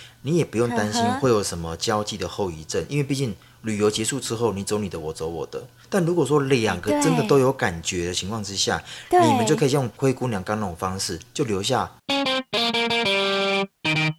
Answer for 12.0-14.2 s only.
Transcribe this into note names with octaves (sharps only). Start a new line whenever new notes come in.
C#4
C4
G#3
A#3
A#3
A#3
G3
D#3
D#3